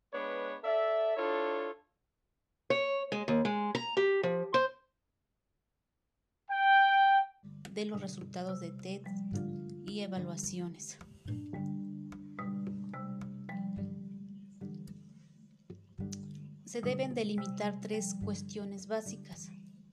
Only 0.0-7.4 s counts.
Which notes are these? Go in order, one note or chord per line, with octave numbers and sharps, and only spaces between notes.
G#3 B3 D4 B4 C#5
A4 D5 E5
D4 E4 F4 A4 C#5
C#5
G#3
D#2
G#3
A#5
G4
F3
C5
G5